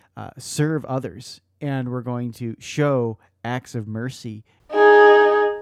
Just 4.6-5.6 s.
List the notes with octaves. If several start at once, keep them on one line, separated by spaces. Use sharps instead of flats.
D#4 G#4